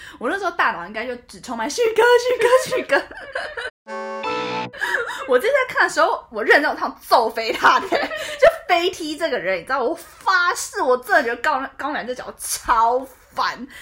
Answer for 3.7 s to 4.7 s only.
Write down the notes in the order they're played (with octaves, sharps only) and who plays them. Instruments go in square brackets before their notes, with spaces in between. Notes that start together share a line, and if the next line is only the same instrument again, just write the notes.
[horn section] A3 G4 C#5
[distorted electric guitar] B1 A5 [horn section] D4 D#4 A4 [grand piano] B4 E6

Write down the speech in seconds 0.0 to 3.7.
我那时候大脑应该就只充满旭哥、旭哥、旭哥。